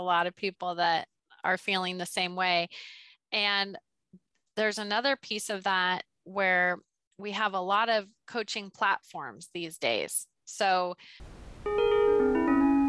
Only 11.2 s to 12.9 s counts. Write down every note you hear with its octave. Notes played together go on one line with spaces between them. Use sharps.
G#4
A#4
G#4
D4
C4
E4
C#4
G#5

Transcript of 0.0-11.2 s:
lot of people that are feeling the same way and there's another piece of that where we have a lot of coaching platforms these days. So